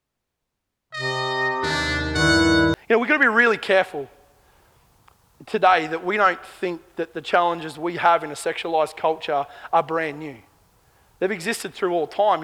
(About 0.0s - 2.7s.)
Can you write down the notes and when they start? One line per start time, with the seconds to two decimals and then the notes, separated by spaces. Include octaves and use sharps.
0.93 C3 D#5
1.63 D#2 D4
2.15 G2 D#3 E4 F#5